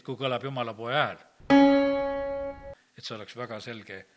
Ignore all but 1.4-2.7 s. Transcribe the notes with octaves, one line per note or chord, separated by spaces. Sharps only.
C#4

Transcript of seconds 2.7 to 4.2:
et see oleks väga selge